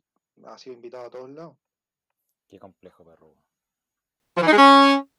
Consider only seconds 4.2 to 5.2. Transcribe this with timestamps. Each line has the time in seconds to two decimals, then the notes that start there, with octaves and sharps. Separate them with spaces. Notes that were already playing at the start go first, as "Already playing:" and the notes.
4.37 F3
4.42 E3
4.47 D#4
4.52 G#3
4.58 C#4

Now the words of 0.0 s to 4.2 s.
ha sido invitado a todos lados. Qué complejo, perro.